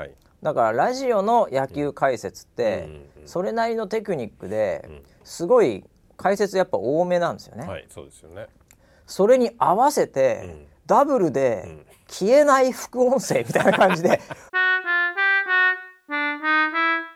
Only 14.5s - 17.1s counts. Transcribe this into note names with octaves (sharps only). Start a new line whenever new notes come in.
F#4
F4
G4
F#4
D4
D#4
E4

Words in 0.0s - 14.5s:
はい、だからラジオの野球解説って、それなりのテクニックですごい解説やっぱ多めなんですよね。はい、そうですよね。それに合わせて、ダブルで消えない副音声みたいな感じで